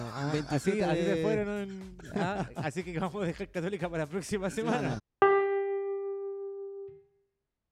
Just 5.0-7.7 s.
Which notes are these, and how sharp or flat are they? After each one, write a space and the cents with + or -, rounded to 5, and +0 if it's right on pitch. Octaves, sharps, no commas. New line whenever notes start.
G4 +15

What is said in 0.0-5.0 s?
así, 27 así se fueron. en- ah, así que vamos a dejar Católica para la próxima semana.